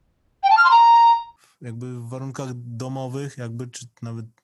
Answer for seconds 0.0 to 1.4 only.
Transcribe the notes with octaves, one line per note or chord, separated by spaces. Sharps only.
G5
A5
F6
C6
A#5